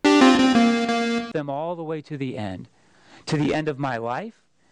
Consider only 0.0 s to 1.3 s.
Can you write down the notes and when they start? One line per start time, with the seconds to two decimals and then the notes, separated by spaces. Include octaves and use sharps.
0.05 D4 G4
0.21 C4 F4
0.38 C4
0.55 A#3
0.88 A#3